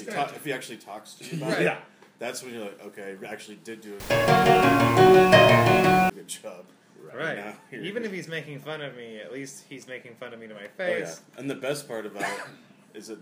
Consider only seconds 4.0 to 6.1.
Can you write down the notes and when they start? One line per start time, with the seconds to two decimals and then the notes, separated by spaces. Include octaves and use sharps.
4.10 A#2 C#5
4.28 F#3 A#3
4.46 F#3 A#3
4.62 A#2 C#4
4.80 A#2
4.97 F#3 F#4
5.14 F#3
5.32 A#2 D#5
5.49 A#2
5.66 F#3
5.84 F#3